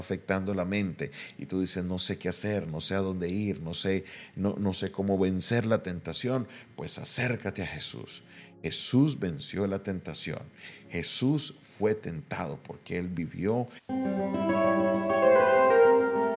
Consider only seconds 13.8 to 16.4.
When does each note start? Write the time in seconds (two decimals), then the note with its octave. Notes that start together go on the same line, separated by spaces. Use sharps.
13.89 C4
14.05 G3
14.19 G3
14.34 E4
14.49 E4 C#5
14.64 G3
14.80 E4
14.94 E4
15.10 G4 C#5
15.22 A3 C5
15.36 G4 B4
15.48 C5
15.55 C4
15.69 G4 A#4
15.85 C4
16.00 G4
16.15 A3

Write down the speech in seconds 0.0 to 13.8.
afectando la mente y tú dices, no sé qué hacer, no sé a dónde ir, no sé, no, no sé cómo vencer la tentación, pues acércate a Jesús. Jesús venció la tentación. Jesús fue tentado porque Él vivió